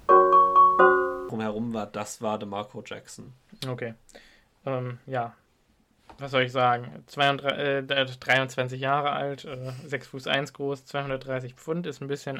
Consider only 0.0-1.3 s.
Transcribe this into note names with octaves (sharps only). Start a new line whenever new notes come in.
C#4 F#4 A#4 C#5 C#6
C#6
C#6
C#4 F#4 C5 D#6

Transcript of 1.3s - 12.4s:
drumherum war. Das war DeMarco Jackson. Okay. Ähm, ja. Was soll ich sagen? 22, äh, 23 Jahre alt, äh, 6 Fuß 1 groß, 230 Pfund, ist ein bisschen